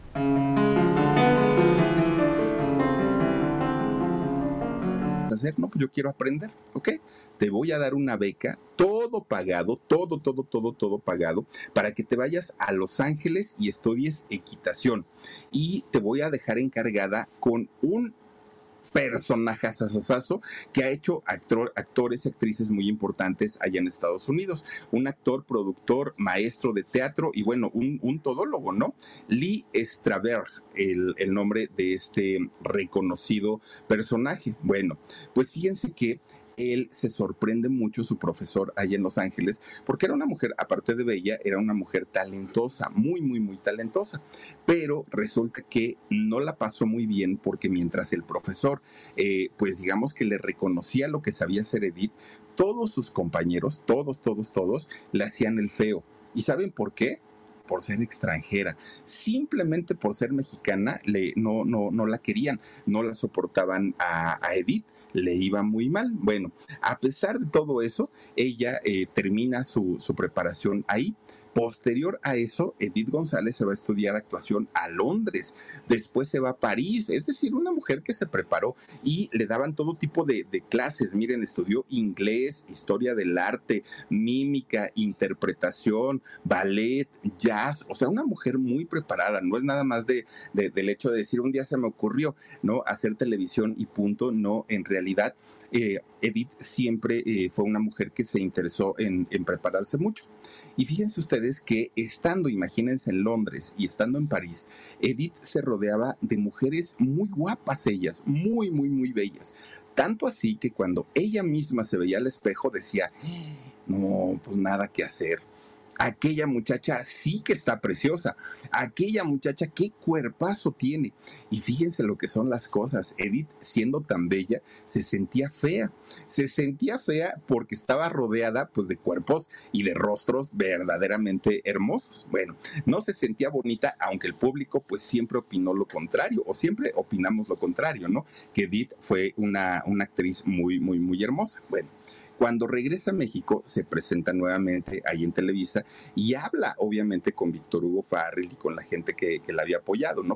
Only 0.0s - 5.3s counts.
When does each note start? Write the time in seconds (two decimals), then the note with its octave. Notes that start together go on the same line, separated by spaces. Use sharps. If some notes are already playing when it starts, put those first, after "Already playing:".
0.15 C#3
0.36 C#3
0.56 G#3
0.76 F3
0.96 D3
1.16 B3
1.37 G#3
1.57 F3
1.78 E3
1.97 E3
2.18 D4
2.39 A3
2.59 C#3
2.79 C4
2.99 G3
3.20 E3
3.40 D3
3.61 C4
3.80 G#3
4.00 F3
4.21 C#3
4.41 D4
4.61 A#3
4.82 F#3
5.02 D3